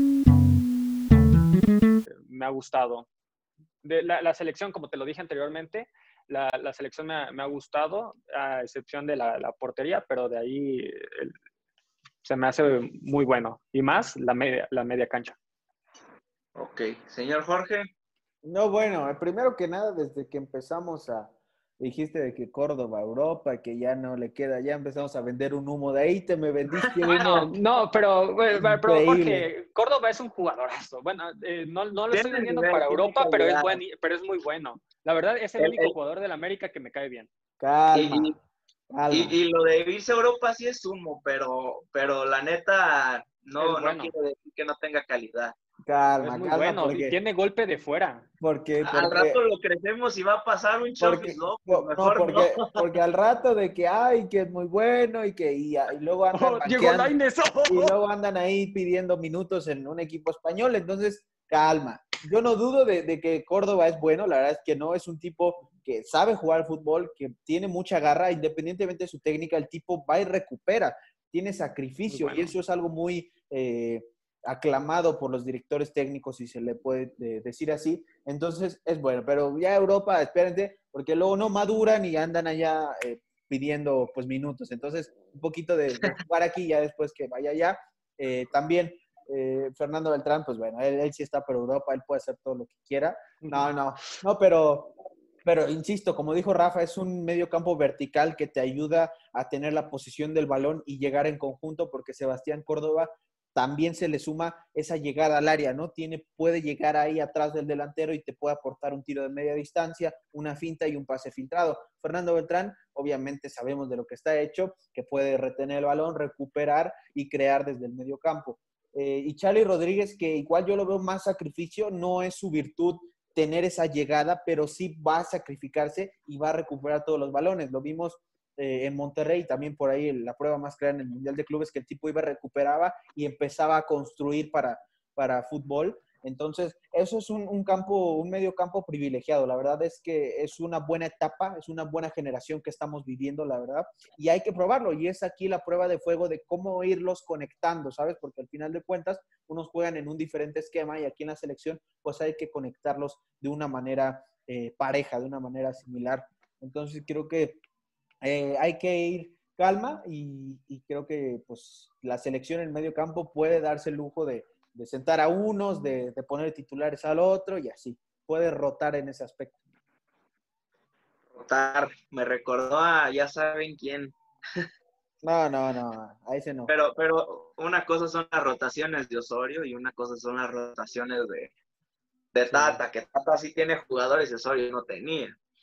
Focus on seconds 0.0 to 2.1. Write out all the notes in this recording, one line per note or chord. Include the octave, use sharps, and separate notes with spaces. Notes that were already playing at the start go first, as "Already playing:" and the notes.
Already playing: C#4
F#2 C#3 B3
D#2 C#3 A3
E3
F#3
A3
G#3
A3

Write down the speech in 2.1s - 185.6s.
me ha gustado. De la, la selección, como te lo dije anteriormente, la, la selección me ha, me ha gustado, a excepción de la, la portería, pero de ahí el- se me hace muy bueno. Y más la media, la media cancha. Ok, señor Jorge. No, bueno, eh, primero que nada, desde que empezamos a, dijiste de que Córdoba, Europa, que ya no le queda, ya empezamos a vender un humo, de ahí te me vendiste Bueno, humo. no, pero, pero. Jorge, Córdoba es un jugadorazo. Bueno, eh, no, no lo estoy vendiendo nivel, para Europa, pero es, buen, pero es muy bueno. La verdad, es el, El- único el- jugador del América que me cae bien. Calma, Y- calma. Y, y lo de irse a Europa sí es humo, pero, pero la neta no, bueno. no quiere decir que no tenga calidad. Calma, es muy calma, bueno. porque, Tiene golpe de fuera. porque, Al rato lo crecemos y va a pasar un López, no, mejor porque, no. porque al rato de que, ay, que es muy bueno y que, y, y luego andan ¡Oh! ¡oh! y luego andan ahí pidiendo minutos en un equipo español. Entonces, calma. Yo no dudo de, de que Córdoba es bueno, la verdad es que no, es un tipo que sabe jugar fútbol, que tiene mucha garra, independientemente de su técnica, el tipo va y recupera, tiene sacrificio y eso es algo muy eh, aclamado por los directores técnicos, si se le puede eh, decir así. Entonces, es bueno, pero ya Europa, espérense, porque luego no maduran y andan allá eh, pidiendo pues minutos. Entonces, un poquito de, de jugar aquí ya después que vaya allá. Eh, también eh, Fernando Beltrán, pues bueno, él, él sí está por Europa, él puede hacer todo lo que quiera. No, no, no, pero, pero insisto, como dijo Rafa, es un medio campo vertical que te ayuda a tener la posición del balón y llegar en conjunto, porque Sebastián Córdoba también se le suma esa llegada al área, ¿no? Tiene, puede llegar ahí atrás del delantero y te puede aportar un tiro de media distancia, una finta y un pase filtrado. Fernando Beltrán, obviamente sabemos de lo que está hecho, que puede retener el balón, recuperar y crear desde el medio campo. Eh, y Charlie Rodríguez, que igual yo lo veo más sacrificio, no es su virtud tener esa llegada, pero sí va a sacrificarse y va a recuperar todos los balones. Lo vimos eh, en Monterrey, también por ahí la prueba más clara en el Mundial de Clubes, que el tipo iba, recuperaba y empezaba a construir para, para fútbol. Entonces, eso es un, un, campo, un medio campo privilegiado. La verdad es que es una buena etapa, es una buena generación que estamos viviendo, la verdad. Y hay que probarlo. Y es aquí la prueba de fuego de cómo irlos conectando, ¿sabes? Porque al final de cuentas, unos juegan en un diferente esquema y aquí en la selección, pues hay que conectarlos de una manera eh, pareja, de una manera similar. Entonces, creo que eh, hay que ir calma y, y, creo que pues la selección en medio campo puede darse el lujo de, de sentar a unos, de, de, poner titulares al otro y así. Puede rotar en ese aspecto. Rotar, me recordó a ya saben quién. No, no, no, a ese no. Pero, pero una cosa son las rotaciones de Osorio y una cosa son las rotaciones de, de Tata, que Tata sí tiene jugadores y Osorio no tenía.